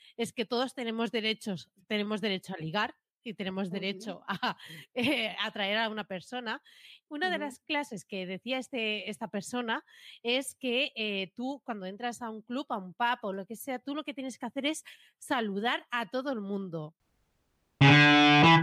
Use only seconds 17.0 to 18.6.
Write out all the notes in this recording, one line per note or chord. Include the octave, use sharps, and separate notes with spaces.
C#3
D3
E3